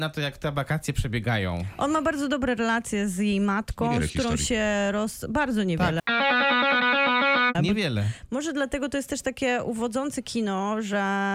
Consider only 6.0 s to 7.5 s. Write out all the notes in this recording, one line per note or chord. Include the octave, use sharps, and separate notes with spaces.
A#3
C#4
B3
C#4
B3
C#4
B3
B3
C#4
B3
C#4
B3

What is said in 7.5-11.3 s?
Tak, niewiele. Może dlatego to jest też takie uwodzące kino, że